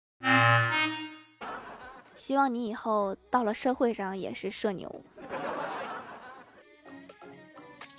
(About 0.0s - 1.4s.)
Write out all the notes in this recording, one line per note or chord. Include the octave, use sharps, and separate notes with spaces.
A#2 C4
D#4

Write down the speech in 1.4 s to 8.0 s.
希望你以后到了社会上也是社牛。”